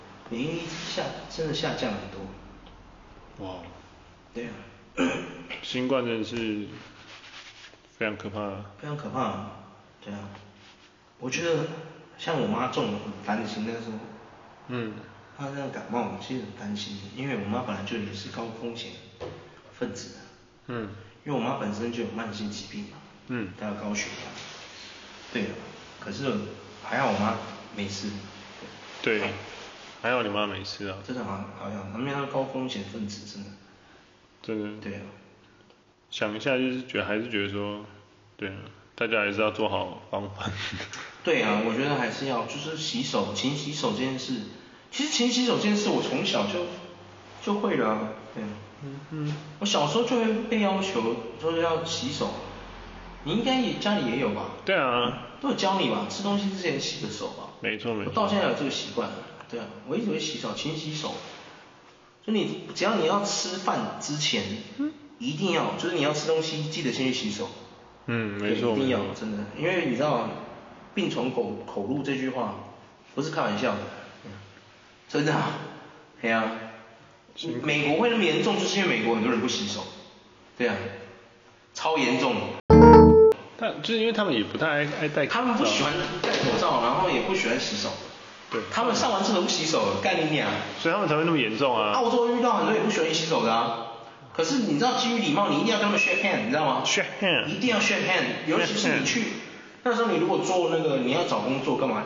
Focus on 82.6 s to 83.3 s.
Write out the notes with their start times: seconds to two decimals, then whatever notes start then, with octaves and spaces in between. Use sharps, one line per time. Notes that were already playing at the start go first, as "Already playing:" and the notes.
82.70 D#2 D#3 F#3 A#3 D#4 A4
82.82 A#4
82.93 A4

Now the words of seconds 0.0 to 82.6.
免疫力下真的下降很多。哇。对啊。新冠真的是非常可怕。非常可怕，对啊。我觉得像我妈中了很烦心那个时候。嗯。她这样感冒，其实很担心，因为我妈本来就也是高风险分子。嗯。因为我妈本身就有慢性疾病嘛。嗯。她有高血压。对。可是还好我妈没事。对。对。还好你妈没事啊。真的好好像，他们那高风险分子真的。真的。对啊。想一下就是觉得还是觉得说，对啊，大家还是要做好防范。对啊，我觉得还是要就是洗手，勤洗手这件事，其实勤洗手这件事我从小就就会了，对。嗯嗯。我小时候就会被要求说要洗手，你应该也家里也有吧？对啊。都有教你吧，吃东西之前洗个手吧。没错没错。我到现在有这个习惯，对啊，我一直会洗手，勤洗手。就你只要你要吃饭之前，嗯，一定要就是你要吃东西记得先去洗手。嗯，没错。一定要真的，因为你知道。病从口口入这句话不是开玩笑的，真的啊，对啊，美国会那么严重，就是因为美国很多人不洗手，对啊，超严重。